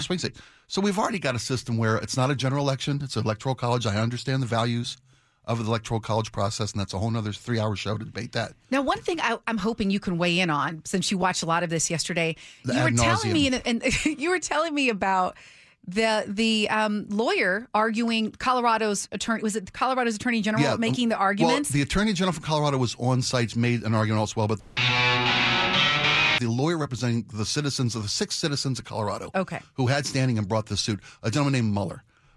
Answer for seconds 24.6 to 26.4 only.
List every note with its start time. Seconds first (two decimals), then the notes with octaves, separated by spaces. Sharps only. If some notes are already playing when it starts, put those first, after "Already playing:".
24.78 B2 B3
24.89 B2
25.27 A#2 F#3
25.75 D3
26.04 G3 D#4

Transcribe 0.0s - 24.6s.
the swing state. So we've already got a system where it's not a general election; it's an electoral college. I understand the values of the electoral college process, and that's a whole nother three-hour show to debate that. Now, one thing I, I'm hoping you can weigh in on, since you watched a lot of this yesterday, The you were telling me, and, and you were telling me about the the um, lawyer arguing Colorado's attorney. Was it Colorado's attorney general making the arguments? Well, the attorney general from Colorado was on site, made an argument as well, but